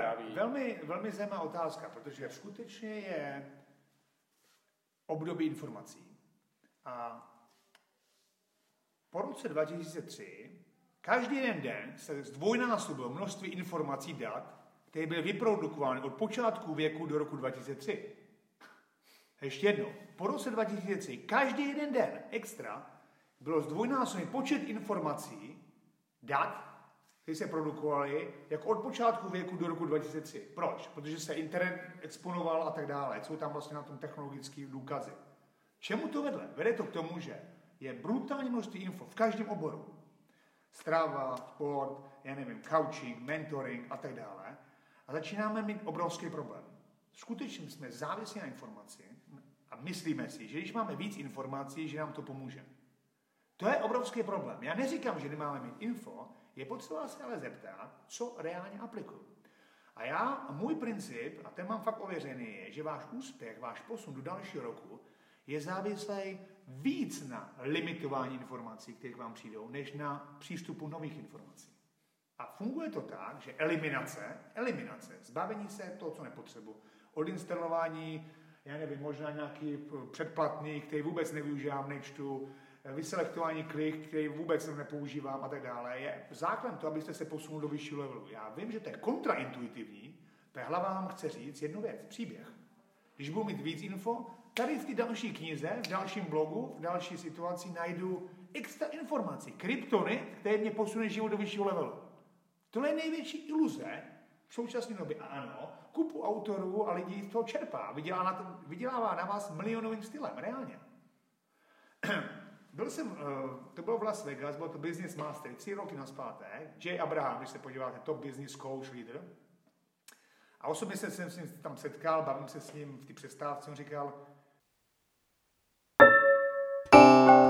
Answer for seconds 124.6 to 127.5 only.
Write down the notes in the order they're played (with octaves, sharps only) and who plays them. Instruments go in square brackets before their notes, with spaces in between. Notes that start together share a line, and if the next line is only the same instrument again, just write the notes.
[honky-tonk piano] C#5 E6 A6
[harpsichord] C3 [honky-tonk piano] D4 E7 [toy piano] G#5
[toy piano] G4 C5 G5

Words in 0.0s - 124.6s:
zdravý... Velmi, velmi zajímavá otázka, protože skutečně je období informací. A po roce 2003 každý jeden den se zdvojnásobilo množství informací dat, který byl vyprodukován od počátku věku do roku 2003. Ještě jedno, po roce 2003 každý jeden den extra bylo zdvojnásobný počet informací, dat, které se produkovaly jako od počátku věku do roku 2003. Proč? Protože se internet exponoval a tak dále. Jsou tam vlastně na tom technologické důkazy. Čemu to vedle? Vede to k tomu, že je brutální množství info v každém oboru. Strava, sport, já nevím, coaching, mentoring a tak dále. A začínáme mít obrovský problém. Skutečně jsme závislí na informaci a myslíme si, že když máme víc informací, že nám to pomůže. To je obrovský problém. Já neříkám, že nemáme mít info, je potřeba se ale zeptat, co reálně aplikuju. A já, můj princip, a ten mám fakt ověřený, je, že váš úspěch, váš posun do dalšího roku je závislý víc na limitování informací, které k vám přijdou, než na přístupu nových informací. A funguje to tak, že eliminace, eliminace, zbavení se toho, co nepotřebuji, odinstalování, já nevím, možná nějaký předplatný, který vůbec nevyužívám, nečtu, vyselektování klik, který vůbec nepoužívám a tak dále, je základem to, abyste se posunuli do vyššího levelu. Já vím, že to je kontraintuitivní, ta hlava vám chce říct jednu věc, příběh. Když budu mít víc info, tady v té další knize, v dalším blogu, v další situaci najdu extra informací, kryptony, které mě posune život do vyššího levelu. Tohle je největší iluze v současné době. A ano, kupu autorů a lidí z toho čerpá. Vydělá na tom, vydělává na vás milionovým stylem, reálně. Byl jsem, eh, to bylo v Las Vegas, byl to Business Master, tři roky na zpátek. Jay Abraham, když se podíváte, top business coach, leader. A osobně jsem se tam setkal, bavím se s ním v té přestávce, on říkal,